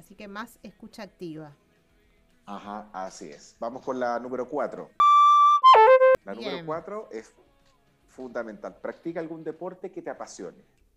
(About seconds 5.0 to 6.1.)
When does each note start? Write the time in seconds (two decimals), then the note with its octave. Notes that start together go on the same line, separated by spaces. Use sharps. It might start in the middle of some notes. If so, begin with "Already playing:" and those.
Already playing: D6
5.63 C6
5.74 A4
5.86 C5
5.99 C5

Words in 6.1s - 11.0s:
La Bien. número cuatro es fundamental. Practica algún deporte que te apasione.